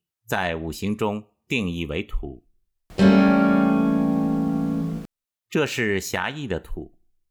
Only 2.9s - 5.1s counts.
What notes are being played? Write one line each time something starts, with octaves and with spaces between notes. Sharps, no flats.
E3 G3 A3 A#3 C#4